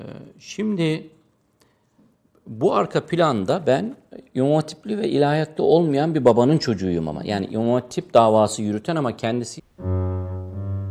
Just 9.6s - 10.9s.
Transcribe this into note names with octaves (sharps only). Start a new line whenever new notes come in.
F#2
G2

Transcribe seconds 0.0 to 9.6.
şimdi bu arka planda ben İmam Hatipli ve ilahiyatlı olmayan bir babanın çocuğuyum ama. Yani İmam Hatip davası yürüten ama kendisi